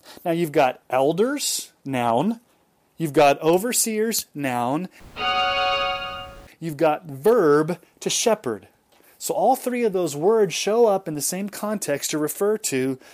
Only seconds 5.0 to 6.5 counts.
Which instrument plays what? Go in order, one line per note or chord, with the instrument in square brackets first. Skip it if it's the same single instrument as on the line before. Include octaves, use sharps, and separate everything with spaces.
[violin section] C#5 F#5 D#6 F6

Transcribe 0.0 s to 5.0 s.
Now you've got elders, noun, You've got overseers, noun.